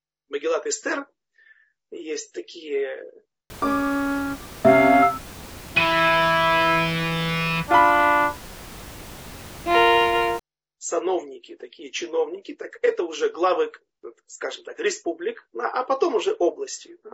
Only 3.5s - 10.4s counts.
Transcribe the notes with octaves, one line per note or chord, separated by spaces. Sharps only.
C#4 D6
C3 C#4 E5 F5
E6
E3 E4 D#7
D4 F4 B5
F4 A#4